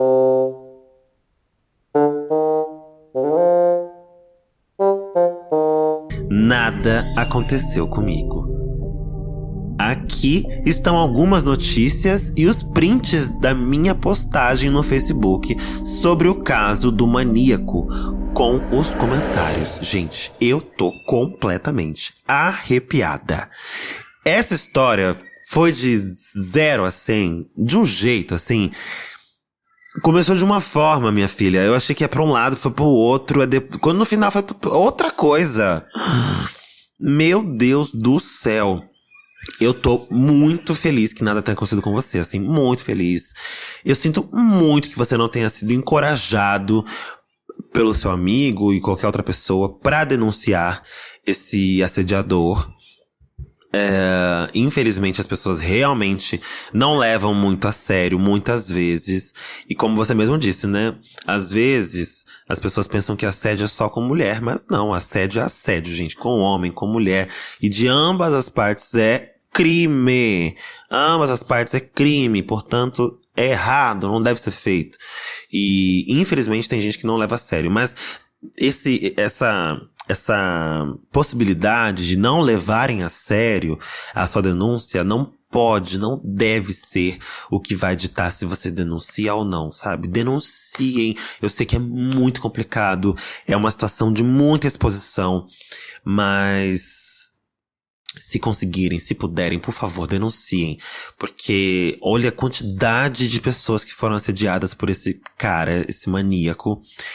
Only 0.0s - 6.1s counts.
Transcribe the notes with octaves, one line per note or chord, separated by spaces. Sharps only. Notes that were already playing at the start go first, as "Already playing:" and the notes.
Already playing: C3
D3
D#3
C3
D3
D#3
F3
G3
F3
D#3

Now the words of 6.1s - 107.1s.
nada aconteceu comigo. Aqui estão algumas notícias e os prints da minha postagem no Facebook sobre o caso do maníaco, com os comentários. Gente, eu tô completamente arrepiada. Essa história foi de zero a cem, de um jeito assim. Começou de uma forma, minha filha. Eu achei que ia pra um lado, foi pro outro. Quando no final foi outra coisa. Meu Deus do céu. Eu tô muito feliz que nada tenha acontecido com você, assim, muito feliz. Eu sinto muito que você não tenha sido encorajado pelo seu amigo e qualquer outra pessoa para denunciar esse assediador. É, infelizmente as pessoas realmente não levam muito a sério muitas vezes. E como você mesmo disse, né? Às vezes as pessoas pensam que assédio é só com mulher, mas não, assédio é assédio, gente, com homem, com mulher. E de ambas as partes é crime. Ambas as partes é crime, portanto, é errado, não deve ser feito. E infelizmente tem gente que não leva a sério, mas esse essa essa possibilidade de não levarem a sério a sua denúncia não pode, não deve ser o que vai ditar se você denuncia ou não, sabe? Denunciem. Eu sei que é muito complicado, é uma situação de muita exposição, mas se conseguirem, se puderem, por favor, denunciem. Porque olha a quantidade de pessoas que foram assediadas por esse cara, esse maníaco.